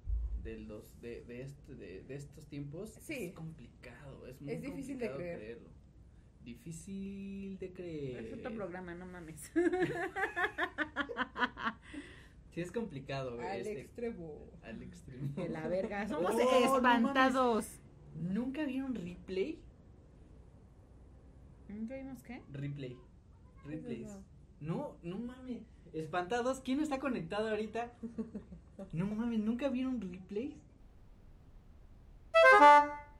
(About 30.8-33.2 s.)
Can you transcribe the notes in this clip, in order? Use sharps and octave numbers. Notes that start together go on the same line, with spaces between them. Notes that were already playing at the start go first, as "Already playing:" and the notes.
E5
C5
G#4
D4